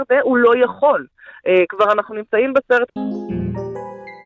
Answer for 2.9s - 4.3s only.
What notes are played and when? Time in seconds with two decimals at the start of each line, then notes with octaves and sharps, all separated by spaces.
2.96 G#3 C4 D#5 G#5
3.11 F4 G#4
3.29 E2 A#2 F3 G3
3.55 G4 D5 A#5
3.75 B4 C5 G#5 B5
4.07 B6 C7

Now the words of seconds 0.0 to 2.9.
תהא, הוא לא יכול. אה, כבר אנחנו נמצאים בסרט